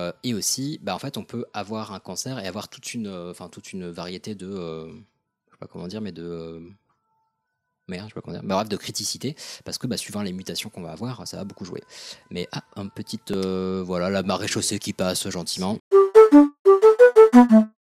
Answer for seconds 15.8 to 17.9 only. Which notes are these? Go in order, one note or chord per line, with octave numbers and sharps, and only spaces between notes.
G4
A4
D4
G4
A4
B4
A4
B3
A3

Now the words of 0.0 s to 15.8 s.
et aussi, bah en fait, on peut avoir un cancer et avoir toute une, enfin toute une variété de, je sais pas comment dire, mais de merde, je sais pas comment dire, bah, bref, de criticité, parce que bah, suivant les mutations qu'on va avoir, ça va beaucoup jouer. Mais ah, un petit, euh, voilà, la marée chaussée qui passe gentiment.